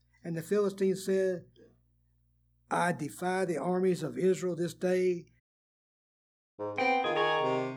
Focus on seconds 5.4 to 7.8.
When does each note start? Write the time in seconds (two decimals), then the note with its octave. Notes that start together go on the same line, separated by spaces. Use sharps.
6.59 G#2
6.78 B3 C4 G5
7.04 D#3 F4 G#4
7.16 G#4 D5 A#5 C#6
7.41 C3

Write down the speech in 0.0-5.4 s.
And the Philistines said, I defy the armies of Israel this day.